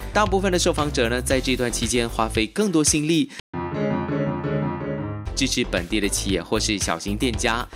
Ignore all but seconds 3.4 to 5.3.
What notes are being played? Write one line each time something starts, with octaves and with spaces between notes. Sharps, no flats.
F2
D3 G#3 C#4
F2
D3 G#3 C#4
F2
D3 G#3 C#4
F2
D3 G#3 C#4
G#2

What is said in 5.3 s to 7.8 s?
支持本地的企业或是小型店家。